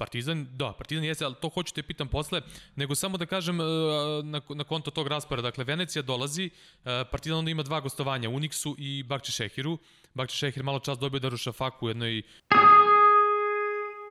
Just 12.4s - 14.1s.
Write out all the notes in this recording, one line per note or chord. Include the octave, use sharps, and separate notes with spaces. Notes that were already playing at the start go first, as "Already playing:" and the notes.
G#4 D#6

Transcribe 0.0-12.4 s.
Partizan, da, Partizan jeste, ali to hoću te pitam posle, nego samo da kažem e, na, na konto tog raspora. Dakle, Venecija dolazi, e, Partizan onda ima dva gostovanja, Uniksu i Bakči Šehiru. Bakči Šehir malo čas dobio Daruša Faku u jednoj